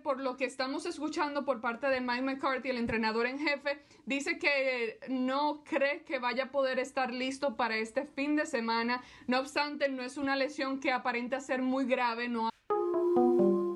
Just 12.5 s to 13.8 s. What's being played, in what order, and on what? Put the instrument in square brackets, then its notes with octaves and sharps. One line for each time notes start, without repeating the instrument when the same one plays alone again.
[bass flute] F4 [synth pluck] G#4
[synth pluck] E4
B3
G3